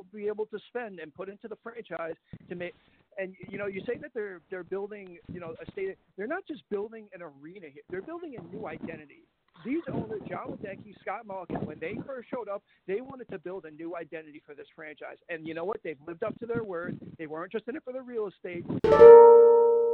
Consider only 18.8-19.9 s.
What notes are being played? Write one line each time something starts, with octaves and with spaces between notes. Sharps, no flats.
A4
D5
A#4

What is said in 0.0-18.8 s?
be able to spend and put into the franchise to make. And you know, you say that they're they're building, you know, a state. They're not just building an arena here; they're building a new identity these owners, Jon Ledecky, Scott Malkin, when they first showed up, they wanted to build a new identity for this franchise. And you know what? They've lived up to their word. They weren't just in it for the real estate.